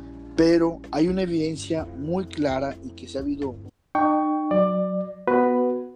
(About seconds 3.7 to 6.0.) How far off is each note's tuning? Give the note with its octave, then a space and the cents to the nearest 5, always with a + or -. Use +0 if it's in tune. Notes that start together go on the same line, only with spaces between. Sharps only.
D#4 -40 G5 +0 C#6 +20
F#3 +0 D5 +20
B3 +0 F#4 +0 B4 +5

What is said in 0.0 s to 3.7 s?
Pero hay una evidencia muy clara y que se ha habido